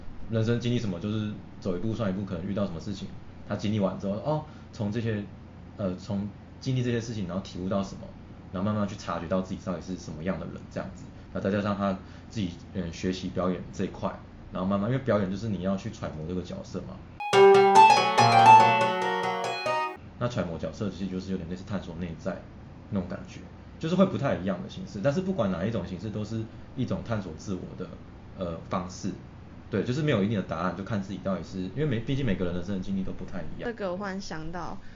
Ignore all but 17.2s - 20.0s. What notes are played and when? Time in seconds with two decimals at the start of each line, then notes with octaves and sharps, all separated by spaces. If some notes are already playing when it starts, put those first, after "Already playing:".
Already playing: G#5
17.33 G3
17.54 G3
17.75 A3 A5
17.90 G#5
17.97 F#3
18.18 A#2 G#5
18.32 G5
18.39 A3
18.46 A5
18.60 F#3
18.81 F#3
19.02 A#3
19.23 F#3
19.44 F#3 G#5
19.66 D#4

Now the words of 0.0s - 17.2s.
人生经历什么就是走一步算一步，可能遇到什么事情，他经历完之后，哦，从这些呃从经历这些事情，然后体悟到什么，然后慢慢去察觉到自己到底是什么样的人这样子，那再加上他自己嗯学习表演这一块，然后慢慢因为表演就是你要去揣摩这个角色嘛，